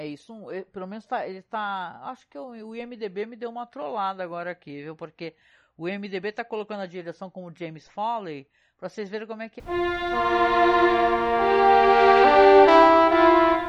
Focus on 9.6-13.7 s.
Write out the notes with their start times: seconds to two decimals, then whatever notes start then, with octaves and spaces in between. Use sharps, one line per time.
9.70 F4
10.13 A#3
11.40 G4
12.25 D4
12.67 E4
13.10 E4 F4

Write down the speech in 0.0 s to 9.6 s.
é isso. pelo menos tá, ele tá. Acho que o IMDB me deu uma trollada agora aqui, viu? Porque o IMDB tá colocando a direção como James Foley, pra vocês verem como é que